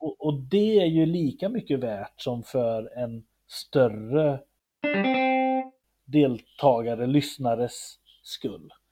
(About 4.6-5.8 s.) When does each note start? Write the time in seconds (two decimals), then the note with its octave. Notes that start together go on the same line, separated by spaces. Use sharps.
4.84 D4
4.94 G3
5.04 C4
5.14 C4